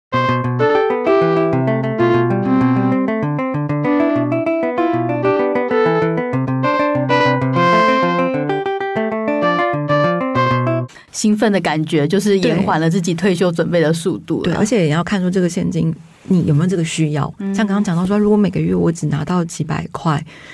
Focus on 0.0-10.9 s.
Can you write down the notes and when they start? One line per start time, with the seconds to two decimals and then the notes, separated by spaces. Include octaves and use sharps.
0.13 B2 C5
0.29 B2
0.44 B2
0.60 D4 A4
0.75 G4
0.90 B3
1.06 E4 G4
1.21 E3
1.36 E4
1.53 C3
1.67 A3
1.84 A3
1.99 B2 F4
2.14 B2
2.30 G3
2.45 B2 C4
2.61 B2
2.76 G3
2.92 C4
3.08 A3
3.23 D3
3.39 C4
3.54 D3
3.69 D3
3.85 B3 D4
4.00 E4
4.16 B2
4.32 E4
4.46 E4
4.63 B3
4.78 E4 F4
4.93 B2
5.09 D4
5.24 D4 G4
5.39 B3
5.55 B3
5.71 B3 A4
5.86 E3
6.02 E3
6.17 B3
6.33 C3
6.48 C3
6.64 D4 C5
6.79 D4
6.95 C3
7.10 D4 B4
7.25 C3
7.41 C3
7.56 F3 C5
7.73 A3
7.88 C4
8.03 F3
8.19 C4
8.34 D3
8.49 G4
8.66 G4
8.80 G4
8.96 A3
9.12 A3
9.28 D4
9.42 F3 D5
9.59 F4
9.73 D3
9.89 D3 D5
10.04 F3
10.21 C4
10.35 B2 C5
10.51 B2
10.67 E4